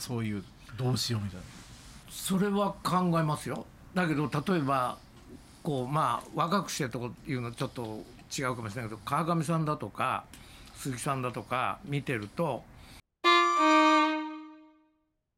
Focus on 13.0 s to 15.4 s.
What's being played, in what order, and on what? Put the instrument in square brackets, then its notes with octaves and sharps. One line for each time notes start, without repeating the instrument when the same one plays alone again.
[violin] F4 [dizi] D6
[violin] D#4